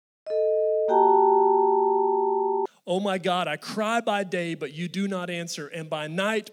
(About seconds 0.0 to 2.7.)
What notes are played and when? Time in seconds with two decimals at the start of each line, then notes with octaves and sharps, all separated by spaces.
0.27 A4 D#5
0.88 A#3 F#4 G4 G5 A5 A#5